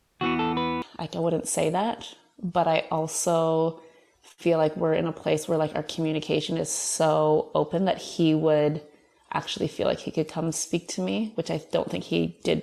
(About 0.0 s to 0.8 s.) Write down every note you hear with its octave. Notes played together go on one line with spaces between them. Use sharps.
E2 E3 B3 F#4
A4
B4